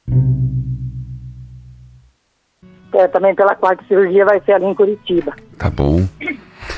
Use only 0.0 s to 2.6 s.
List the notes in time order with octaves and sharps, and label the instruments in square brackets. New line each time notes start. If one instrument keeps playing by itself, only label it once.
[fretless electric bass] B1 C3